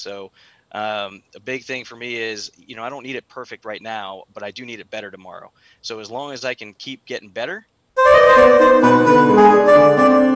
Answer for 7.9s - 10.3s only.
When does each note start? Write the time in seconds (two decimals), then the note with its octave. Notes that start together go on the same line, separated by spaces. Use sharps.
7.98 C5
8.05 D5
8.13 B4 D#5
8.28 C5
8.36 B3 D5
8.60 D#4 C5
8.82 B2 B4
9.06 D3 B4
9.29 G#3
9.37 G#4
9.52 D4
9.67 D5
9.75 D3
9.97 C4 D5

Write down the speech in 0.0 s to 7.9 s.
So um, a big thing for me is, you know, I don't need it perfect right now, but I do need it better tomorrow. So as long as I can keep getting better